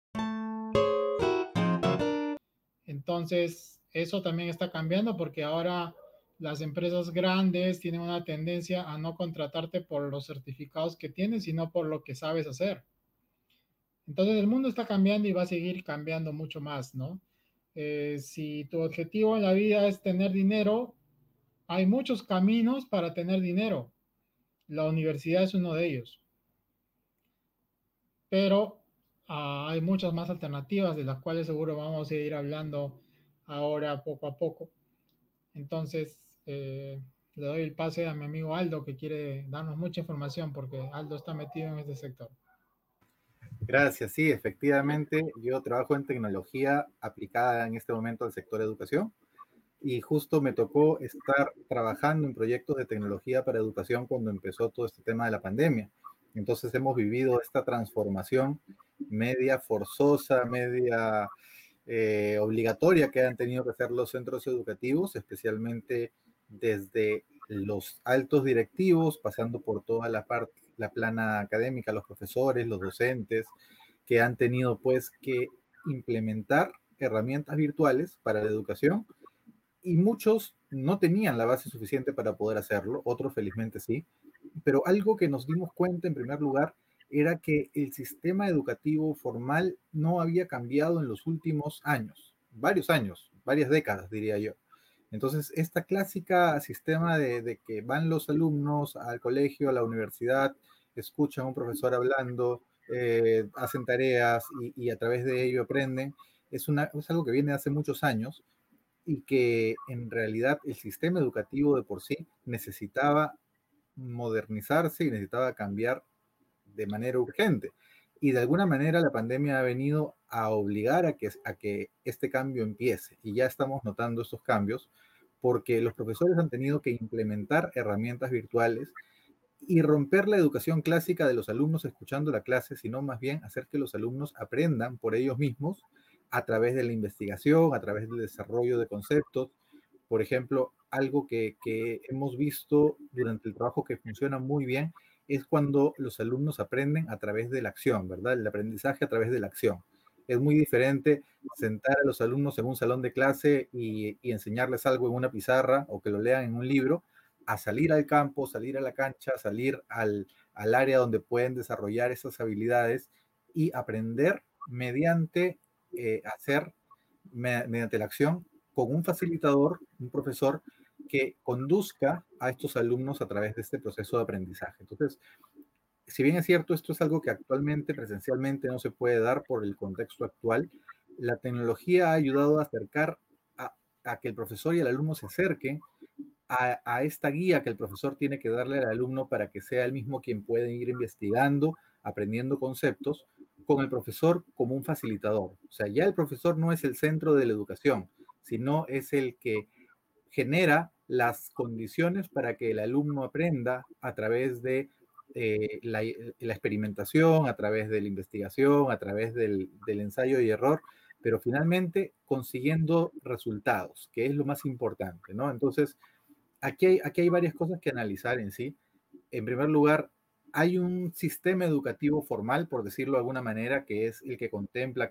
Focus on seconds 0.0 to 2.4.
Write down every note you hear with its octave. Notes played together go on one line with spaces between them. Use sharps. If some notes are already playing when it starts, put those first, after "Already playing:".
A3 A5
G#4 C5 C#5
E4 F#4 G4 A#4
F3 C4 D#4 G#4
C#3 F3 F#3 A#3 F#4 E5
D4 A#4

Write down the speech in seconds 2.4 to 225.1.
Entonces, eso también está cambiando porque ahora las empresas grandes tienen una tendencia a no contratarte por los certificados que tienes, sino por lo que sabes hacer. Entonces el mundo está cambiando y va a seguir cambiando mucho más, ¿no? Eh, si tu objetivo en la vida es tener dinero, hay muchos caminos para tener dinero. La universidad es uno de ellos. Pero ah, hay muchas más alternativas de las cuales seguro vamos a ir hablando ahora poco a poco. Entonces, eh, le doy el pase a mi amigo Aldo que quiere darnos mucha información porque Aldo está metido en este sector. Gracias, sí, efectivamente, yo trabajo en tecnología aplicada en este momento al sector educación y justo me tocó estar trabajando en proyectos de tecnología para educación cuando empezó todo este tema de la pandemia. Entonces hemos vivido esta transformación media forzosa, media eh, obligatoria que han tenido que hacer los centros educativos, especialmente desde los altos directivos, pasando por toda la parte, la plana académica, los profesores, los docentes, que han tenido pues que implementar herramientas virtuales para la educación. Y muchos no tenían la base suficiente para poder hacerlo, otros felizmente sí, pero algo que nos dimos cuenta en primer lugar era que el sistema educativo formal no había cambiado en los últimos años, varios años, varias décadas, diría yo. Entonces, esta clásica sistema de, que van los alumnos al colegio, a la universidad, escuchan a un profesor hablando, eh, hacen tareas y, a través de ello aprenden, es, una, es algo que viene hace muchos años y que en realidad el sistema educativo de por sí necesitaba modernizarse y necesitaba cambiar de manera urgente. Y de alguna manera la pandemia ha venido a obligar a que, a que este cambio empiece. Y ya estamos notando estos cambios porque los profesores han tenido que implementar herramientas virtuales y romper la educación clásica de los alumnos escuchando la clase, sino más bien hacer que los alumnos aprendan por ellos mismos a través de la investigación, a través del desarrollo de conceptos. Por ejemplo, algo que, que hemos visto durante el trabajo que funciona muy bien es cuando los alumnos aprenden a través de la acción, ¿verdad? El aprendizaje a través de la acción. Es muy diferente sentar a los alumnos en un salón de clase y, enseñarles algo en una pizarra o que lo lean en un libro, a salir al campo, salir a la cancha, salir al, área donde pueden desarrollar esas habilidades y aprender mediante eh, hacer, mediante la acción con un facilitador, un profesor que conduzca a estos alumnos a través de este proceso de aprendizaje. Entonces, si bien es cierto, esto es algo que actualmente presencialmente no se puede dar por el contexto actual, la tecnología ha ayudado a acercar a, que el profesor y el alumno se acerquen a, esta guía que el profesor tiene que darle al alumno para que sea el mismo quien puede ir investigando, aprendiendo conceptos, con el profesor como un facilitador. O sea, ya el profesor no es el centro de la educación, sino es el que genera las condiciones para que el alumno aprenda a través de eh, la, experimentación, a través de la investigación, a través del, ensayo y error, pero finalmente consiguiendo resultados, que es lo más importante, ¿no? Entonces, aquí hay, aquí hay varias cosas que analizar en sí. En primer lugar, hay un sistema educativo formal, por decirlo de alguna manera, que es el que contempla